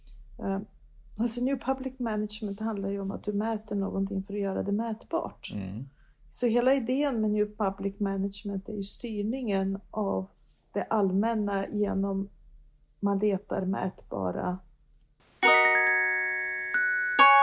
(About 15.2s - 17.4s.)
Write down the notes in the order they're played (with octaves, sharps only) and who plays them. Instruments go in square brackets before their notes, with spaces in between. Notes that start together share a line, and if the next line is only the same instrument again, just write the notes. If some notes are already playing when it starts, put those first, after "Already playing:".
[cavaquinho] F#4 A#4 D#5 [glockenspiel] C#7
[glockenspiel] B6
A#6
G#6
G#6
F#6
[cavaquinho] C#5 G#5 C#6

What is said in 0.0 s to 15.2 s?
uh, Alltså New Public Management handlar ju om att du mäter någonting för att göra det mätbart. Mm. Så hela idén med New Public Management är ju styrningen av det allmänna genom man letar mätbara